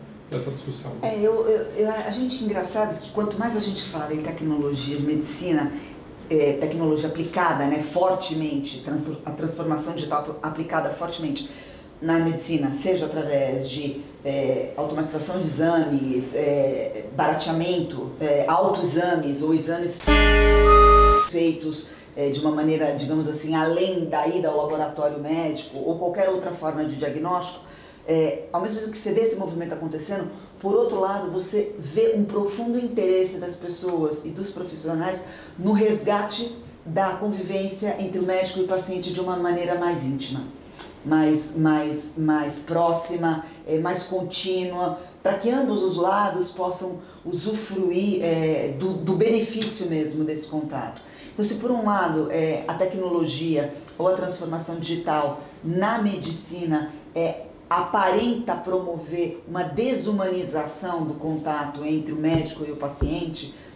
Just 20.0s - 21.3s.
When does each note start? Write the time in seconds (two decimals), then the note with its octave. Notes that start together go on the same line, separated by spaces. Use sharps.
20.07 G#1 G#3 D4
20.65 D#6